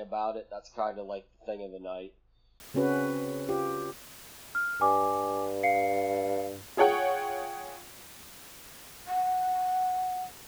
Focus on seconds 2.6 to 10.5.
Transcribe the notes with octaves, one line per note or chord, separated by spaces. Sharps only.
C#3 C4 C#4 F#4 B4
F4 G4
F6
G2 G#5 D6
F5 C7 C#7
F4 G#4 C#5 F#5 G5
F#5